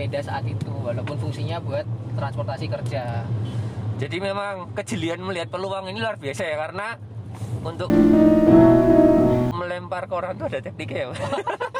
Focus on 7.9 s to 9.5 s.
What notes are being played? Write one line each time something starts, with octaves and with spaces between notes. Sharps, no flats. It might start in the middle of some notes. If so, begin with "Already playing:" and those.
Already playing: A2 F3 D4
D#4
B2 F#3 E4
E4
D#4
E4
B2 F#3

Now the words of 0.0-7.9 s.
sepeda saat itu walaupun fungsinya buat transportasi kerja Jadi memang kejelian melihat peluang ini luar biasa ya karena untuk